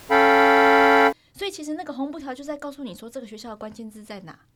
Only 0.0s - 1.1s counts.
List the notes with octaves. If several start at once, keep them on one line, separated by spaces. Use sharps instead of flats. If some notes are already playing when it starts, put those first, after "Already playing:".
C#4 A4 F5 G5 B5